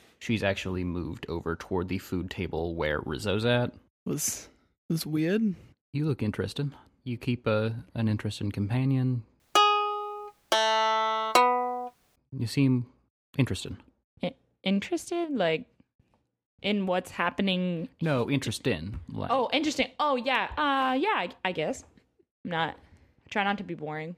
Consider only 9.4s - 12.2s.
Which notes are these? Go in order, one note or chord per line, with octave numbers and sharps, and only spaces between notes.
G#4
A3
B3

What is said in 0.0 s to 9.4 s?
she's actually moved over toward the food table where Rizzo's at. Was was weird. You look interested. You keep a, an interesting companion.